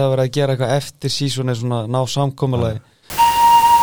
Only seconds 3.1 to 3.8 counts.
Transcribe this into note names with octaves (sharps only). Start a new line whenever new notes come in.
A#5